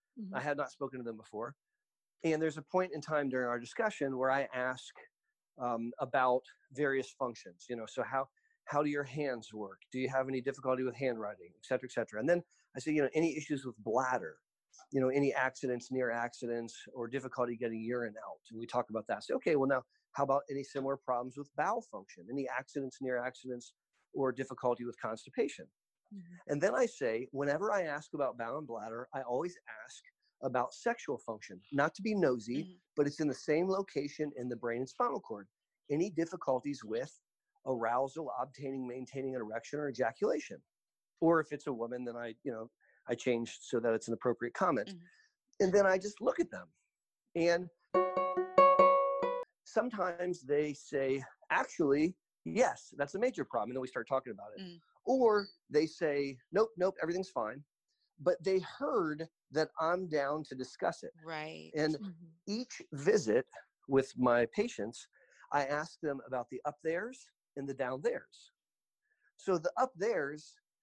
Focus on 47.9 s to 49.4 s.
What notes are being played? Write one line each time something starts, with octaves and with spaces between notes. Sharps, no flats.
F#4 C#5
C#5
F#4
C#5
B4 C#5
B4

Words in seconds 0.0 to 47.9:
mm-hmm. I had not spoken to them before, and there's a point in time during our discussion where I ask um, about various functions. You know, so how how do your hands work? Do you have any difficulty with handwriting, et cetera, et cetera? And then I say, you know, any issues with bladder, you know, any accidents, near accidents, or difficulty getting urine out. And we talk about that. Say, okay, well now how about any similar problems with bowel function, any accidents, near accidents, or difficulty with constipation? Mm-hmm. And then I say, whenever I ask about bowel and bladder, I always ask about sexual function, not to be nosy, mm-hmm. but it's in the same location in the brain and spinal cord. Any difficulties with arousal, obtaining, maintaining an erection or ejaculation? Or if it's a woman, then I, you know, I change so that it's an appropriate comment. Mm-hmm. And then I just look at them. And